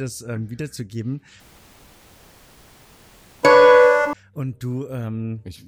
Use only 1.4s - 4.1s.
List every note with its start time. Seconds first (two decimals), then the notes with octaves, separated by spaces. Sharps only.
3.45 D4 B4 C#5